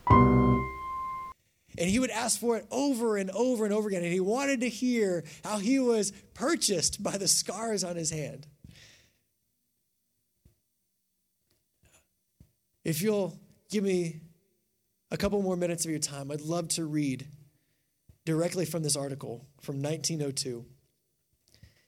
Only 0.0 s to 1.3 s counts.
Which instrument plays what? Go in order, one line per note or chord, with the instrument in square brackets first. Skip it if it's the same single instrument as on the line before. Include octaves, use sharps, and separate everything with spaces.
[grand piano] B5
C2 B2 C6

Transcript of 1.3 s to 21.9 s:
And he would ask for it over and over and over again. And he wanted to hear how he was purchased by the scars on his hand. If you'll give me a couple more minutes of your time, I'd love to read directly from this article from 1902.